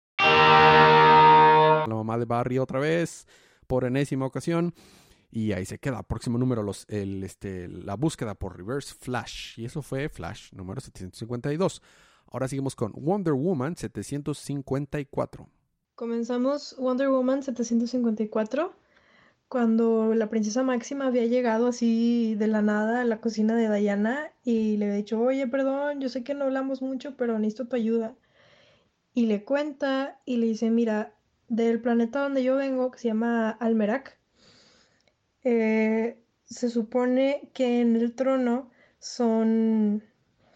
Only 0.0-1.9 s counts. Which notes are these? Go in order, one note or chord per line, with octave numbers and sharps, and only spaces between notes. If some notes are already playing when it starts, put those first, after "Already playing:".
D#3 G4